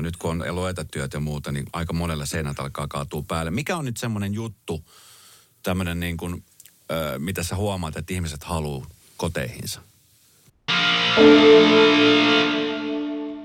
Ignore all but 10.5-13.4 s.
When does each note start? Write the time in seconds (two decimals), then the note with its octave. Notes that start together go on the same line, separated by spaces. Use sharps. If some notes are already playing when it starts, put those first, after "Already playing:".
10.70 F3 A#3
11.17 A3 D4